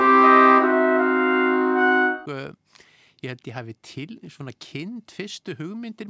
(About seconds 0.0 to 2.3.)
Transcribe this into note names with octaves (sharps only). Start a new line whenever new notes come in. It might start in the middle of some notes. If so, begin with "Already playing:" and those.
Already playing: C4 E4 G4
D#5
C4 D#4 F#4 E5
F5
F#5